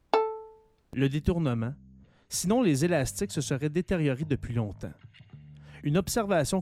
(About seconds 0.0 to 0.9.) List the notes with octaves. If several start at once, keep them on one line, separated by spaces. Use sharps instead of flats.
A4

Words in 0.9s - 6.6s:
le détournement, sinon les élastiques se seraient détériorés depuis longtemps une observation